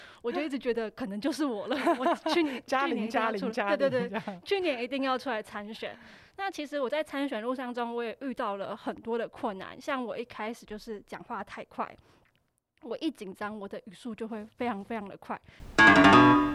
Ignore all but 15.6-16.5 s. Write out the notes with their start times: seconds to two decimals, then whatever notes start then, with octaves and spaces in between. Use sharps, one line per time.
15.78 A2
15.87 G2
15.96 F#2
16.04 G2
16.13 B2